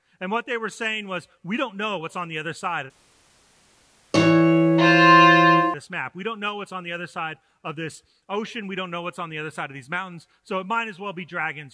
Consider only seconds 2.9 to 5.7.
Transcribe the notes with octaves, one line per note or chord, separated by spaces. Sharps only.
E3 C#5
F4 C5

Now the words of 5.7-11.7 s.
this map. We don't know what's on the other side of this ocean. We don't know what's on the other side of these mountains. So it might as well be dragons.